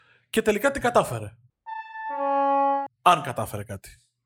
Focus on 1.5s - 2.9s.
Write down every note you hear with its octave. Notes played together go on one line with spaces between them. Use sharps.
A5
C#4